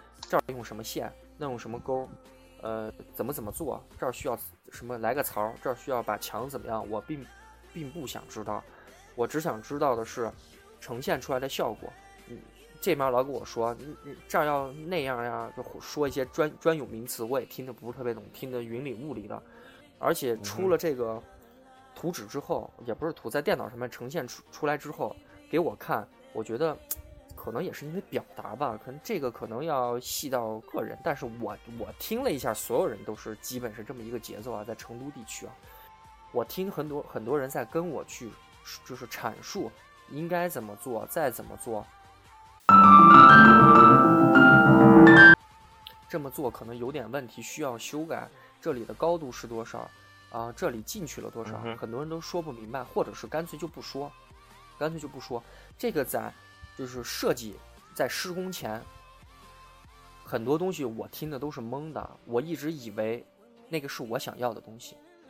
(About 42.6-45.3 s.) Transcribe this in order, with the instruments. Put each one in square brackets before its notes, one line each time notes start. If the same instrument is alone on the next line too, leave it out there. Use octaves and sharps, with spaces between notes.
[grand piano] G2 E6
G2 D6
E3 D6
F6
C3 E6
D2 G6
A#2 E6
C2 D6
A#2 E6
C3
E3
C3
C3 F6
C2
C2
C2
E3
A6
G6